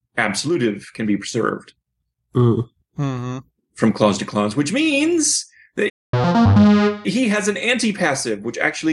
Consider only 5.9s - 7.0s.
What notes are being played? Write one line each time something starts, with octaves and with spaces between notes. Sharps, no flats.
B2
F3
A#3
G2
G#3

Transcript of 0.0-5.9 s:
absolutive can be preserved Mm. hmm from clause to clause, which means that